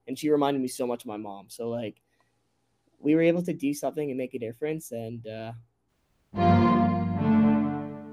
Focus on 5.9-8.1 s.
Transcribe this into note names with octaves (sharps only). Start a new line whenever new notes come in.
G1 G2 F3 A#3 F4
D3 A3 D4